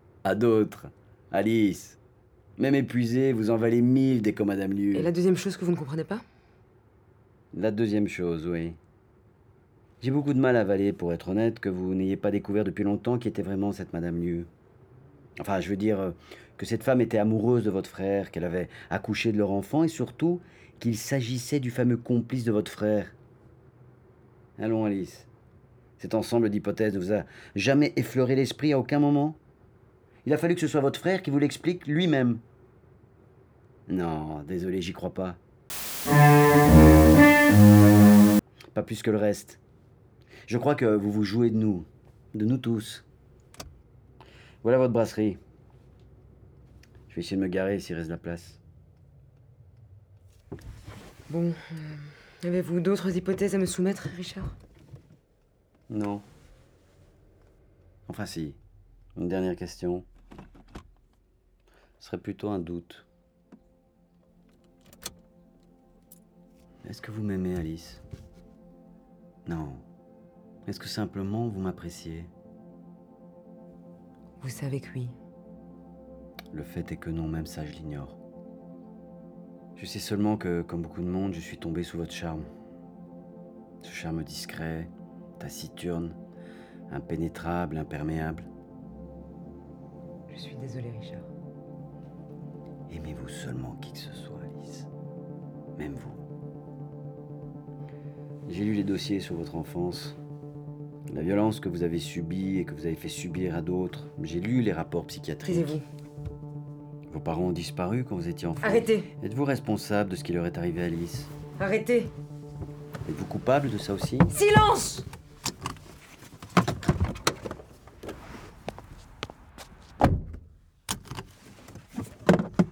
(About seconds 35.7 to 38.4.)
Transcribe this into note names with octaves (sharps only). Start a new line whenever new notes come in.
D3
D#2
D4
G#2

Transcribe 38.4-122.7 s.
Pas plus que le reste. Je crois que vous vous jouez de nous, de nous tous. Voilà votre brasserie. Je vais essayer de me garer s'il reste de la place. Bon, euh, avez-vous d'autres hypothèses à me soumettre, Richard? Non. Enfin si. Une dernière question. Ce serait plutôt un doute. Est-ce que vous m'aimez, Alice? Non. Est-ce que simplement vous m'appréciez? Vous savez que oui. Le fait est que non, même ça, je l'ignore. Je sais seulement que, comme beaucoup de monde, je suis tombé sous votre charme. Ce charme discret, taciturne, impénétrable, imperméable. Je suis désolée, Richard. Aimez-vous seulement qui que ce soit, Alice? Même vous. J'ai lu les dossiers sur votre enfance, la violence que vous avez subie et que vous avez fait subir à d'autres. J'ai lu les rapports psychiatriques. Taisez-vous. Vos parents ont disparu quand vous étiez enfant. Arrêtez Êtes-vous responsable de ce qui leur est arrivé à Alice? Arrêtez Êtes-vous coupable de ça aussi? Silence